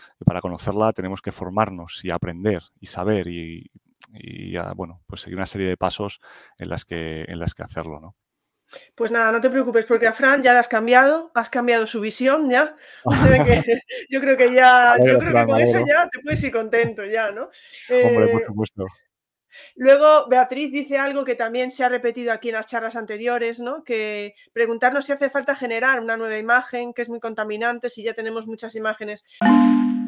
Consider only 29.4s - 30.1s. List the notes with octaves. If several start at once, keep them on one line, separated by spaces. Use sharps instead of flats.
G#3 B3 D4